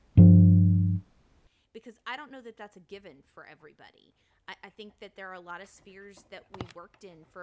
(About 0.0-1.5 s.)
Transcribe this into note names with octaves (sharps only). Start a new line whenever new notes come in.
G2 F3